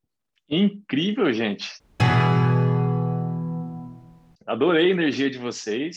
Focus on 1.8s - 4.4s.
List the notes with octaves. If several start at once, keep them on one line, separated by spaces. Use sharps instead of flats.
B2 E3 G#4